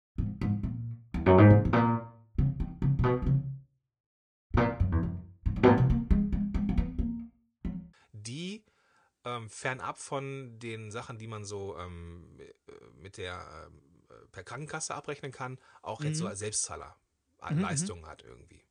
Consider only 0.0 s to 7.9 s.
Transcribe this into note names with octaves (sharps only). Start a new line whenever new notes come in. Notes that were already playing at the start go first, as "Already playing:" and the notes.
G#2
G#2
A#2
E2
F#2
G#2
A#2
G#2
A#2
C#3
D#3
C#3
A#2
B2
D#3
C#3
G#2
A#2
F#2
E2
F#2
G#2
G#2
B2
A#2
B2
A#3
G#3
G#3
G#3
A#3
B3
A#3
F#3